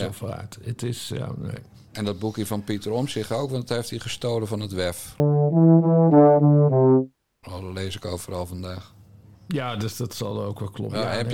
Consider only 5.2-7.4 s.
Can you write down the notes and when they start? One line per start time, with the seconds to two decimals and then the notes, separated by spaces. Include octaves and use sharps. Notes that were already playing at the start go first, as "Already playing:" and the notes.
Already playing: D3
5.51 E3
5.81 E3
6.10 D3
6.41 D3
6.69 C3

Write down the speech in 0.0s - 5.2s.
zoveel uit. Het is, ja, nee. En dat boekje van Pieter Omtzigt ook, want dat heeft hij gestolen van het WEF.